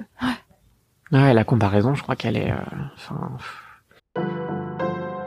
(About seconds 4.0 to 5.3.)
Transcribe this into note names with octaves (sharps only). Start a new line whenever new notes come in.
G2 D3 F3 B4
G2 D3 F3
G2 D3 F3 C5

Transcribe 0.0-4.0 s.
Ouais, ouais la comparaison, je crois qu'elle est enfin